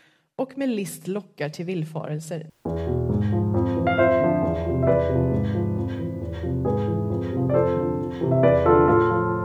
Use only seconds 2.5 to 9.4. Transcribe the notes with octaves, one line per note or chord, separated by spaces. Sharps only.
E2
B2
G#2
F3
F2
E3
F5
F2 C5 E5
D3 F3
E2
C3 F3
E5
E2 B4 D5
C3
F3
G#2
F3
F2
E3
E2
C3 F3
G#2 G#4 B4
E3
F2
C3 F3
D5
F2 A4 C5
D3 F3
F2
C3 E3
E5
E2 B4 D5
D3 F3 F4 A4
A2 F4 A4
F3